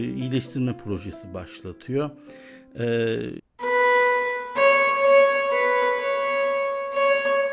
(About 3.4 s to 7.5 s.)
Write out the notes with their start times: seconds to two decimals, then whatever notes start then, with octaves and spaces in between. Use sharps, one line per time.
3.61 B4
4.56 C#5
5.03 C#5
5.51 B4
5.99 C#5
6.94 C#5